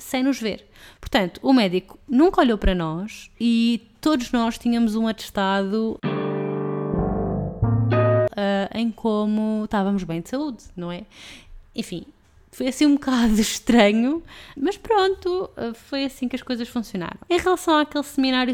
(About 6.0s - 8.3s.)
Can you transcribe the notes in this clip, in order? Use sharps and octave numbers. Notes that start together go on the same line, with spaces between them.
D2 G3 A3
G1 F3
A2 A#3 C4
F#4 D#5